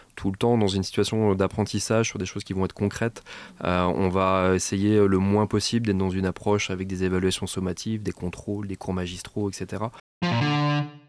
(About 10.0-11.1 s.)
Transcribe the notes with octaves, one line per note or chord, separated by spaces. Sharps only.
F3
A#2
D3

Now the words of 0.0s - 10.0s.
tout le temps dans une situation d'apprentissage sur des choses qui vont être concrètes. Euh, on va essayer euh, le moins possible d'être dans une approche avec des évaluations sommatives, des contrôles, des cours magistraux, etc.